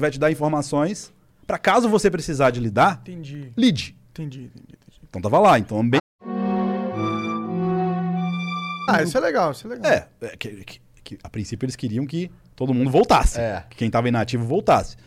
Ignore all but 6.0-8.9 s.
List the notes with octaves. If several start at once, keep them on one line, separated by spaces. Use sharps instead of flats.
G3 A#3 F#4 C5
A2 E3 D6
F3 F#4
D6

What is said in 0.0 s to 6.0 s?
vai te dar informações pra caso você precisar de lidar, Entendi, lide. entendi, entendi. entendi. Então tava lá, então bem.